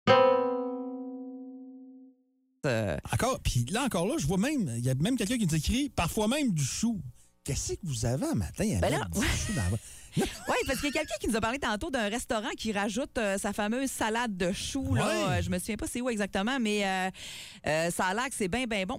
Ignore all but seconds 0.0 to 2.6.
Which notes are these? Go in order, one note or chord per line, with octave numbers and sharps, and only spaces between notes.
B3 C4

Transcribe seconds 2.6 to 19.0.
euh, Encore, puis là, encore là, je vois même, il y a même quelqu'un qui nous écrit, parfois même du chou. Qu'est-ce que vous avez un matin à Ben mettre là, du chou dans la- Oui, parce qu'il y a quelqu'un qui nous a parlé tantôt d'un restaurant qui rajoute euh, sa fameuse salade de choux. Là. Ouais. Euh, je me souviens pas c'est où exactement, mais euh, euh, ça a l'air que c'est bien, bien bon.